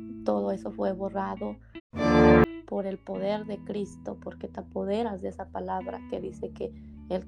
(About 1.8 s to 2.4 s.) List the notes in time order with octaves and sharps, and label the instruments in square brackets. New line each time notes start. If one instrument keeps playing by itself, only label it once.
[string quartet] D#2 D3 F3 D5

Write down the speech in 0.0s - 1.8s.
todo eso fue borrado